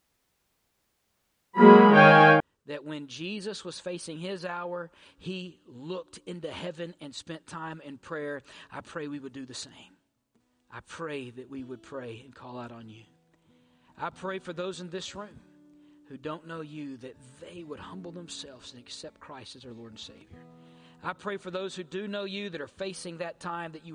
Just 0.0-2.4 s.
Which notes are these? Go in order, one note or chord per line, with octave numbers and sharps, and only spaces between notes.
F#3 G#3 A#3 F#4 G#4 B5
D#3 C#5 F5 G5 G#5